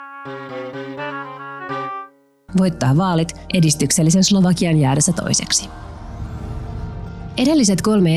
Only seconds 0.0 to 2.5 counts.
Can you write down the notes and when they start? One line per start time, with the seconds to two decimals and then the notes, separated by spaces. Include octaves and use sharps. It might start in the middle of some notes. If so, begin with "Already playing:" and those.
Already playing: C#4
0.25 C3
0.49 B2
0.73 C3
0.97 C#3 D4
1.11 C#4
1.24 C4
1.39 C#4
1.60 F#4
1.69 C3 G4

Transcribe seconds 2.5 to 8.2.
voittaa vaalit edistyksellisen Slovakian jäädessä toiseksi. Edelliset kolme